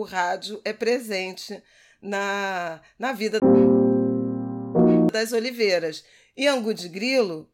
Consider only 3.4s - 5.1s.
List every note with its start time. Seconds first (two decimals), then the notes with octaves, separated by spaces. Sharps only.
3.42 A#2 G3 C4
4.75 F3 A#3 D#4 F#4